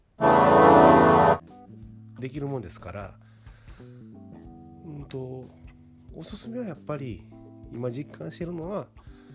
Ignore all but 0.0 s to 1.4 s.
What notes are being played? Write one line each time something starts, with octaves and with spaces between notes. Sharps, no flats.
E2 G2 C#3 E3 A3